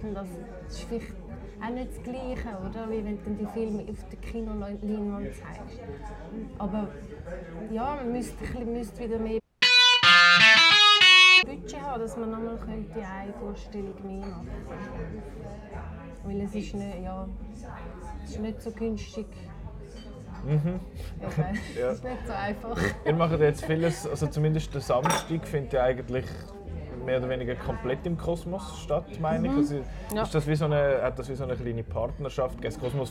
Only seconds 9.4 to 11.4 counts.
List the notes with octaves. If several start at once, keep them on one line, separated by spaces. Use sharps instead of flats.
B4
F3
A3
E4
G#4
F#4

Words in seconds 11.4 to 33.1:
Budget haben, dass man nochmal eine Vorstellung mehr machen könnte. Weil es ist nicht, ja, es ist nicht so günstig Mhm. Okay. ja. Das ist nicht so einfach. Ihr macht jetzt vieles, also zumindest der Samstag findet ja eigentlich mehr oder weniger komplett im Kosmos statt, meine ich. Mhm. Also, ja. ist das wie so eine, hat das wie so eine kleine Partnerschaft? Das Kosmos